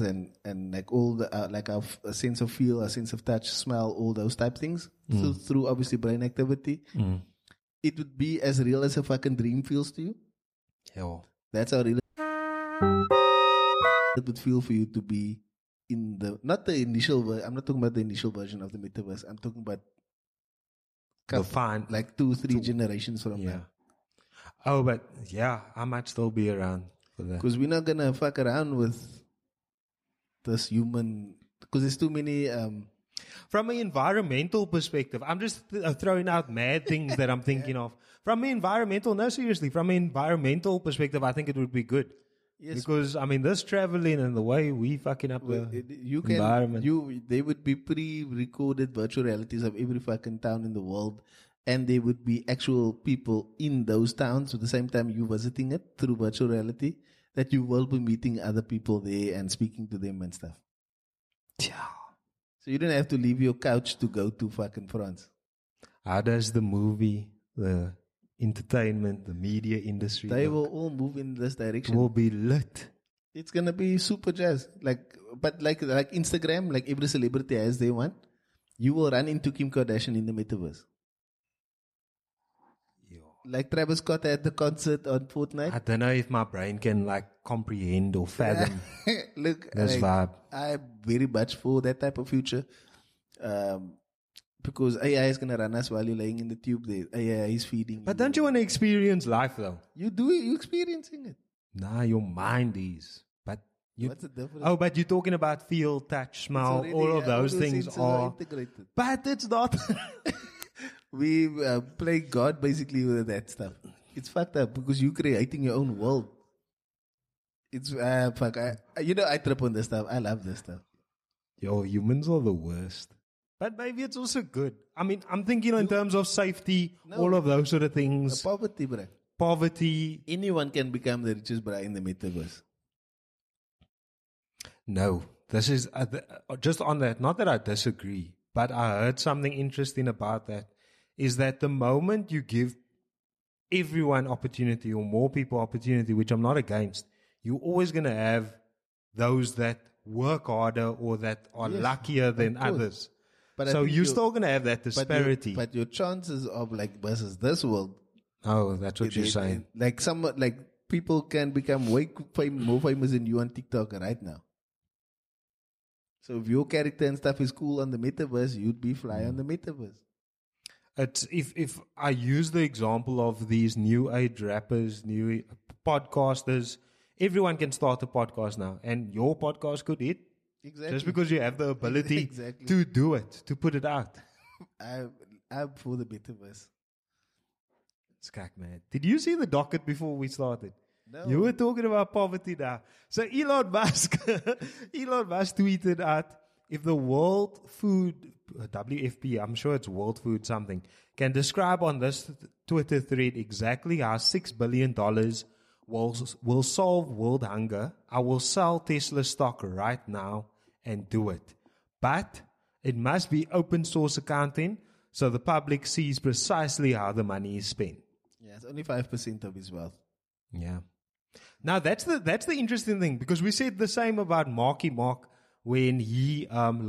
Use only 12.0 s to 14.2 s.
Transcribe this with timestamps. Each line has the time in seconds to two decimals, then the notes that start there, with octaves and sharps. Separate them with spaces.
12.17 D#4
12.81 F#2 G3 G4 E6
13.11 G4 C5 C#5 A#5 D#6
13.82 B4 E5 C#6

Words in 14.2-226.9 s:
it would feel for you to be in the not the initial. Ver- I'm not talking about the initial version of the metaverse. I'm talking about The fine like two, three generations from Yeah. now. Oh, but yeah, I might still be around for that. Because we're not gonna fuck around with this human. Because there's too many. um From an environmental perspective, I'm just th- uh, throwing out mad things that I'm thinking of. From an environmental, no, seriously, from an environmental perspective, I think it would be good. Yes. Because, I mean, this traveling and the way we fucking up the It- you can environment. you they would be pre-recorded virtual realities of every fucking town in the world and there would be actual people in those towns at the same time you visiting it through virtual reality that you will be meeting other people there and speaking to them and stuff Yeah. so you don't have to leave your couch to go to fucking France How does the movie, the entertainment, the media industry they will all move in this direction will be lit? it's gonna be super jazz like but like like Instagram like every celebrity has their one you will run into Kim Kardashian in the metaverse like Travis Scott at the concert on Fortnite. I don't know if my brain can like comprehend or fathom Look, this like, vibe. I'm very much for that type of future. Um, because AI is gonna run us while you're laying in the tube there. AI is feeding But you. don't you want to experience life though? You do it, you experiencing it. Nah, your mind is. But you. What's the difference? Oh, but you're talking about feel, touch, smell, already- all of those things are. integrated. But it's not. We uh, play God basically with that stuff. It's fucked up because you're creating your own world. It's uh, fuck. I, you know, I trip on this stuff. I love this stuff. Yo, humans are the worst. But maybe it's also good. I mean, I'm thinking in terms of safety, all of those sort of things, Poverty, bro. poverty. Anyone can become the richest bro in the metaverse. No, this is uh, th- uh, just on that. Not that I disagree, but I heard something interesting about that. Is that the moment you give everyone opportunity or more people opportunity, which I'm not against, you're always going to have those that work harder or that are Yes, luckier than others. But so you're you- still going to have that But disparity. but your chances of like versus this world, oh, that's what you're it- saying. it- like some like people can become way fam- more famous than you on TikTok right now. So if your character and stuff is cool on the metaverse, you'd be fly on the metaverse. It's if if I use the example of these new age rappers, new uh, podcasters, everyone can start a podcast now, and your podcast could hit Exactly. just because you have the ability Exactly. to do it, to put it out. I, I'm for the metaverse. Skak man, did you see the docket before we started? No. You were talking about poverty now. So Elon Musk, Elon Musk tweeted out, if the World Food, WFP, I'm sure it's World Food something, can describe on this Twitter thread exactly how $6 billion will, will solve world hunger, I will sell Tesla stock right now and do it. But it must be open source accounting so the public sees precisely how the money is spent. Yeah, it's only five percent of his wealth. Yeah. Now that's the that's the interesting thing because we said the same about Marky Mark when he um,